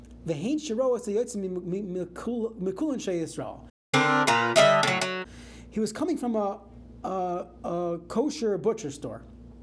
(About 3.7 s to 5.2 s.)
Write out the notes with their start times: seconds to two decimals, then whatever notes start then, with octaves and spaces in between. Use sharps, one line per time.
3.94 D3 C4 D4 A#4
4.27 A#2 F4 B4 A#5
4.56 D3 G3 D#5 E5
4.83 A2 F#3
5.01 F#3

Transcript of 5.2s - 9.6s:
He was coming from a, a, a kosher butcher store.